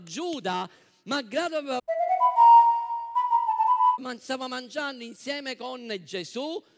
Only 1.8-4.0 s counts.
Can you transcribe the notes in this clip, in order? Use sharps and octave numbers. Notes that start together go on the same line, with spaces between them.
E5
F5
F#5
B5
A#5
B5
A#5
A5
A5
B5
B5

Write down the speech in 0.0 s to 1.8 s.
Giuda malgrado